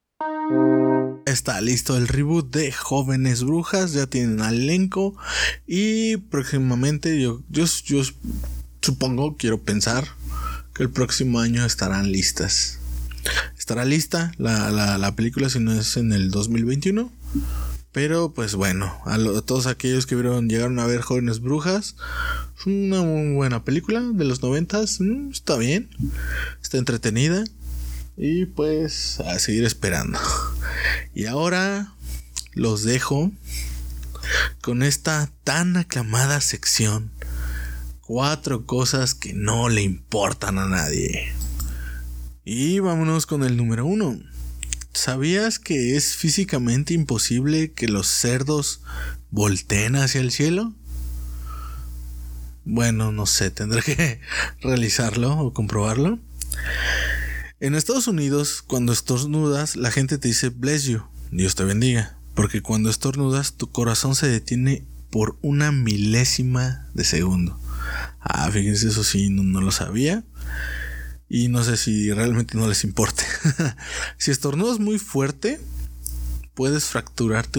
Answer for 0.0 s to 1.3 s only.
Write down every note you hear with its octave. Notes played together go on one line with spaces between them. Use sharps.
D#4
C3